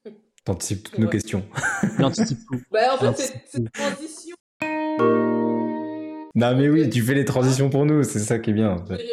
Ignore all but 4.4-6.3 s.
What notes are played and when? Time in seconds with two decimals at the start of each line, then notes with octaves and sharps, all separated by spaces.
4.62 D#4 D#7
4.99 A#2 G4 A#4 C#6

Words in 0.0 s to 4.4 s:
T'anticipes toutes nos questions. J'anticipe tout. Bah, en fait, c'est une transition.